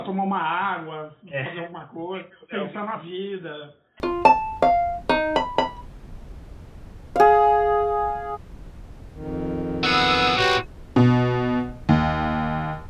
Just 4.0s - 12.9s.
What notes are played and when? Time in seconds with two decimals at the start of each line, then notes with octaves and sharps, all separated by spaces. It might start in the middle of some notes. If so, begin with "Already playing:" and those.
4.03 F4
4.25 A5
4.62 F5
5.09 D#4
5.36 B5
5.58 B5
7.16 G#4 F5
9.13 F2 D#3
9.84 F#3 B3 G#4 F#5 E6
10.36 A2 C4 F#4 G4 B4 C#5
10.96 B2
11.89 D#2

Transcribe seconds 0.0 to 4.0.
tomar uma água, é. fazer alguma coisa, pensar na vida.